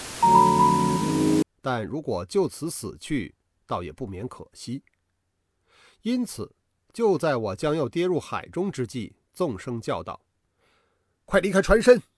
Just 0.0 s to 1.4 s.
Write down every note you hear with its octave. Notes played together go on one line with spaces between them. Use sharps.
F2 D3 F#3 A3 A#5
B5
B5
G#1 F#2 D#3 G#3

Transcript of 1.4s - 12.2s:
但如果就此死去，倒也不免可惜。因此。就在我将要跌入海中之际，纵声叫道：“快离开船身，